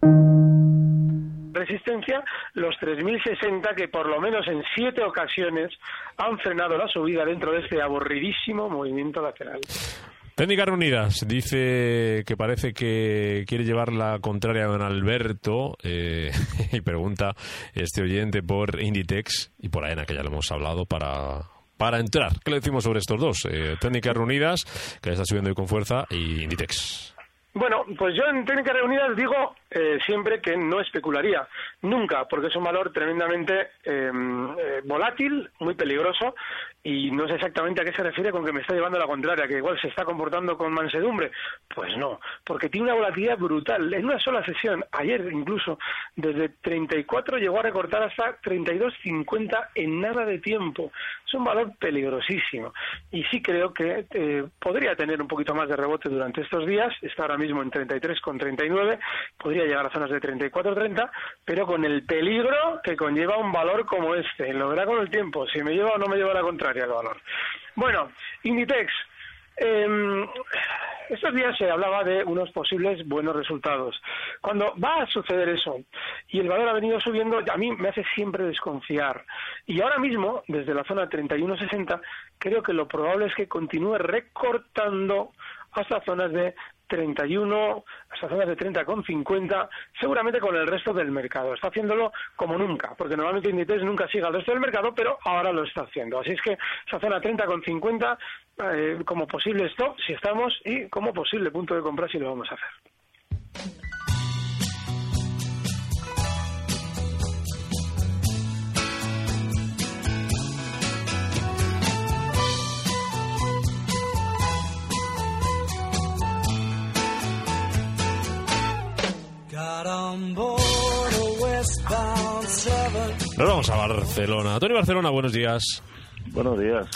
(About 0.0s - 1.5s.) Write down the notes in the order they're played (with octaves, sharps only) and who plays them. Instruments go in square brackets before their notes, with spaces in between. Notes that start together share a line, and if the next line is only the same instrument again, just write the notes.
[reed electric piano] D#3 D#4